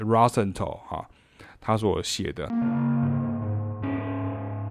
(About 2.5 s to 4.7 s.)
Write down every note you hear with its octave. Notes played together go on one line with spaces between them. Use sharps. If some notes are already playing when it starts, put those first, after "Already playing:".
Already playing: A#3
C#3
G#2
G#2
G#2 C#4
G#2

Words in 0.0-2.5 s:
Rosenthal 哈 他所写的。